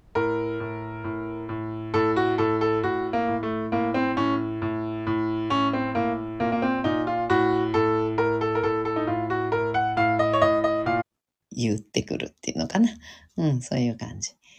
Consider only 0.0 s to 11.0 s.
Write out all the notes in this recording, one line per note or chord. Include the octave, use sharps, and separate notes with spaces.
A2 A#4
A2
A2
A2
A2 A4
F#4
A2 A4
A4
A2 F#4
A#3
A2
A3
A2 A#3
C4
A2 C#4
A2
A2
A2 C#4
C4
A2 A#3
A#2 A#3
A#3
C4
A#2 D#4
F4
A2 F#4
A2 A4
A2 A#4
A4
A#4
A2 A4
A4
D#4
A2 F4
F#4
A2 A#4
F#5
A2 F5
D#5
C#5
A2 D#5
D#5
A#2 F5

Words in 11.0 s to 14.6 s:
言ってくるっていうのかな。うん、そういう感じ。